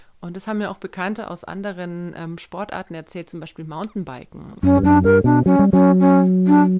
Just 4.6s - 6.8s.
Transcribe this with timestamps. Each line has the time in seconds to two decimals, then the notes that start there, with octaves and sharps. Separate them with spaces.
4.63 F#2 C#4
4.77 G2
4.83 F#2 D4
5.04 G2 A#4
5.24 B2 D4
5.46 F#3 C#4
5.59 G3
5.72 F#3 C#4
6.00 C#4
6.47 D4